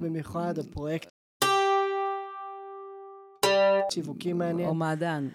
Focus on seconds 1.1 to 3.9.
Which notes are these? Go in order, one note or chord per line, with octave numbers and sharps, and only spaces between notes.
G4
G3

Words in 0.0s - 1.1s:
במיוחד, או פרויקט